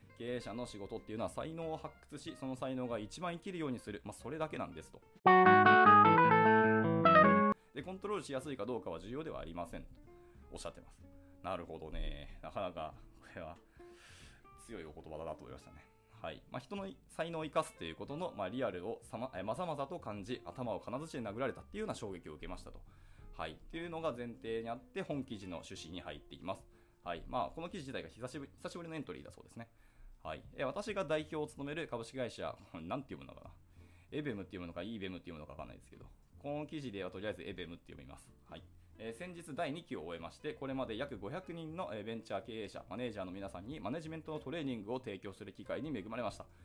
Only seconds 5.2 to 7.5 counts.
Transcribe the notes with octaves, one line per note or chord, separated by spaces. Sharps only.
F#3 F#4
G#2 F#4
A3 F#4
G#2 G#4
E3 A4
B4
A2
A4
A3
A2
E3
F#2 E5
D#5
G#3 C#5